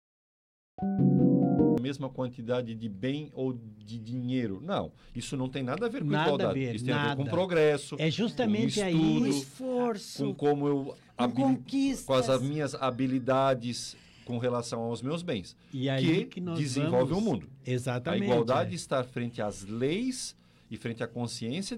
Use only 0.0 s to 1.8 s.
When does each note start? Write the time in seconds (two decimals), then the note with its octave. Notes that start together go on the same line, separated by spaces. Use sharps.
0.78 G3 F#5
0.99 C#3 F#3 B3 F4
1.18 F3 B3 C#4 E4
1.42 F5
1.59 A#3 D4 D#4 G4 A#4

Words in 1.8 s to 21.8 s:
mesma quantidade de bem ou de dinheiro. Não, isso não tem nada a ver com Nada a igualdade. ver, isso tem a ver com nada. progresso, É justamente com aí- estudo, O esforço. com como eu Com conquistas. com as minhas habilidades com relação aos meus bens, E aí que, que desenvolve vamos- o mundo. Exatamente. A igualdade é. está frente às leis e frente à consciência